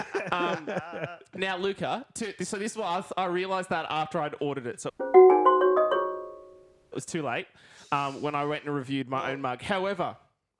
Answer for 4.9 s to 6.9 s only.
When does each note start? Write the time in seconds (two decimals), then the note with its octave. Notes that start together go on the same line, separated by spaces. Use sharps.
4.99 C#4 F4 G#4 C5
5.14 F#4 F#5
5.29 D#4 G#4 A#4 C#5 G#5
5.45 C5 C6
5.61 F#4 C#5 C#6
5.76 D#5 D#6
5.91 F4 G#4 C5 C#5 C#6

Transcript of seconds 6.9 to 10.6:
it was too late um, when I went and reviewed my own mug. However,